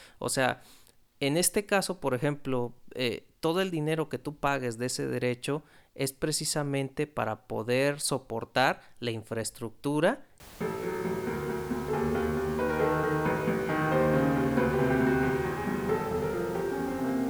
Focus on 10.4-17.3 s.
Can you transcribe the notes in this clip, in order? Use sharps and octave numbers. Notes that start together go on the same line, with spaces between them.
A1 A4
F#3
A1
D2 A#4
D2
D2
A4
D#2 G#4
D#2
D#2
D#3 B4
A#4
D#3 A4
A#4
D#3
A1 B4
A1
D#3
D#2 C5
C#3
D#2
D2 B4
G4
C3
G4
D2
F#4
E2 G4
E2
G#4
G3
E1 A4
E1
A#4
F3
E2 G4
C#4
E2
C4
C3
A#3